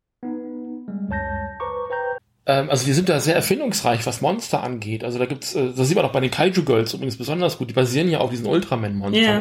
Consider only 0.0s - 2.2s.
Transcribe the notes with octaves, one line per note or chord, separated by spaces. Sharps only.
B3 D#4
G3 G#3
C#2 F#2 C#5 A5 G6 A#6
B4 C5 A#5 C#6 D6
B4 C5 G5 A#5 G6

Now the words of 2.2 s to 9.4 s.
Ähm, also die sind da sehr erfindungsreich, was Monster angeht. Also da gibt's, äh, das sieht man auch bei den Kaiju Girls übrigens besonders gut. Die basieren ja auf diesen Ultraman-Monstern, Ja.